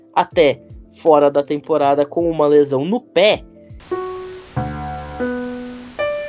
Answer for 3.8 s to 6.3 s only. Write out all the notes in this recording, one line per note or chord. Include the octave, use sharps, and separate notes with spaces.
F#4
D2
B3
D5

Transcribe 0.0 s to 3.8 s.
até fora da temporada com uma lesão no pé.